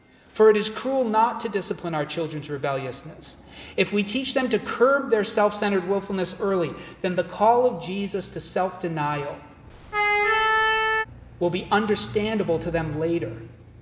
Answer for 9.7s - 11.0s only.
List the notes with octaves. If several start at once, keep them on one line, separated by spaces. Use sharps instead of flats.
G#4
A4